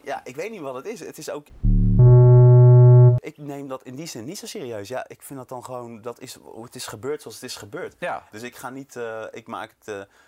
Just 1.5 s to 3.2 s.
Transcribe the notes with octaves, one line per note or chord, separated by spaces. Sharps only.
D1
B2